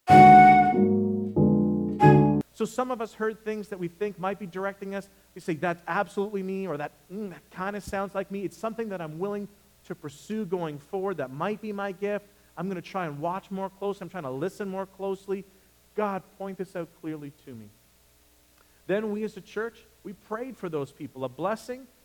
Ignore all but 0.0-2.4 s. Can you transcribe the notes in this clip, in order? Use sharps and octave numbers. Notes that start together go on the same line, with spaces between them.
D#2 D3 G#3 D#4 F#4 F#5
G#2 F#3 A#3
F2 D3 F3 G#3 B3
D2 D3 G#3 D#4 F#4 G#5